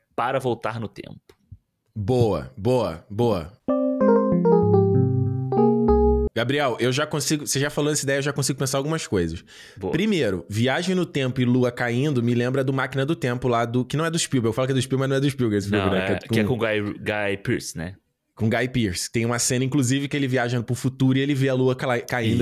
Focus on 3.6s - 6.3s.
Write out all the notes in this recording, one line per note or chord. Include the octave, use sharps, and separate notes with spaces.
C4 D5
G#3 C5
A#4
C5
F3
A#4
G#4
G#2
G4
C3
C3
G4
A#3 G#4
C2 G#4